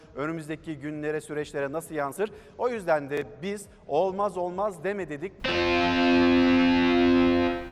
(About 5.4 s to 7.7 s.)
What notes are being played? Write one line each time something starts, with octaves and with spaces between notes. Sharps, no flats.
C4 F4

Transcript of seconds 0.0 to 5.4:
Önümüzdeki günlere, süreçlere nasıl yansır? O yüzden de biz olmaz olmaz deme dedik.